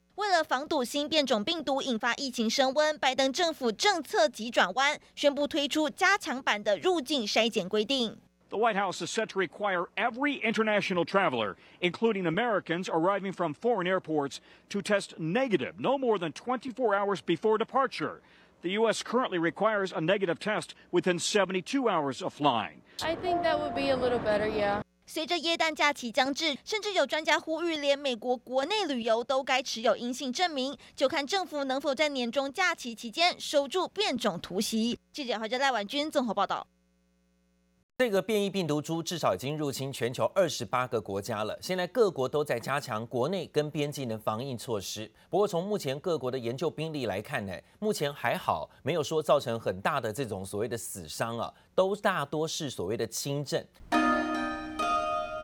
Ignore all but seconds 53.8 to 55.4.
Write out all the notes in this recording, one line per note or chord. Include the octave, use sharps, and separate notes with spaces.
B3 D#4 F4 D5 D#5
G5
D#5 F5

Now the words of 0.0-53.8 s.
为了防堵新变种病毒引发疫情升温，拜登政府政策急转弯，宣布推出加强版的入境筛检规定。The White House is set to require every international traveler, including Americans arriving from foreign airports, to test negative no more than 24 hours before departure. The U.S. currently requires a negative test within 72 hours of flying. I think that would be a little better, yeah. 随着耶诞假期将至，甚至有专家呼吁，连美国国内旅游都该持有阴性证明，就看政府能否在年终假期期间守住变种突袭。记者华哲赖婉君综合报道。这个变异病毒株至少已经入侵全球二十八个国家了。现在各国都在加强国内跟边境的防疫措施。不过从目前各国的研究病例来看呢，目前还好，没有说造成很大的这种所谓的死伤啊，都大多是所谓的轻症。